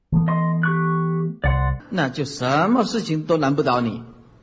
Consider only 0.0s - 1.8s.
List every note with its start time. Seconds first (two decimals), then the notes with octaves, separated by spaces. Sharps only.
0.12 E3 A3 B3
0.28 D#5 C6
0.63 G4 C#6 F#6
1.44 C2 D5 F#5 C6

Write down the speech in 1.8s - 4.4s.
那就什么事情都难不倒你。